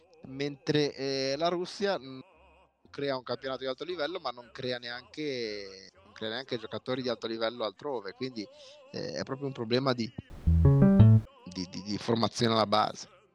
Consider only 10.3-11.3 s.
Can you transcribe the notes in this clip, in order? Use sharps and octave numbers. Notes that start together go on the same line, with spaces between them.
E2
C#3
G3
A2